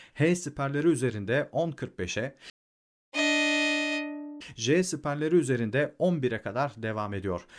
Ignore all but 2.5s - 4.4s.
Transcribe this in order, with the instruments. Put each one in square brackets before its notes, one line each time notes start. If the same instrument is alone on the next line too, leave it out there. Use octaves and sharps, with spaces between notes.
[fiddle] D4 D#5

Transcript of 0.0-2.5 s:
H siperleri üzerinde 10.45'e,